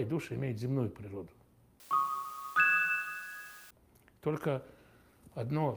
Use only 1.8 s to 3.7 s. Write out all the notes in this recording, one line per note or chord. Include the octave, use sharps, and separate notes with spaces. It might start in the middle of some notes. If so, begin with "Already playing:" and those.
C#6 D#6
D#6 F#6 G#6 E7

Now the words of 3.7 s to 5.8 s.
Только одно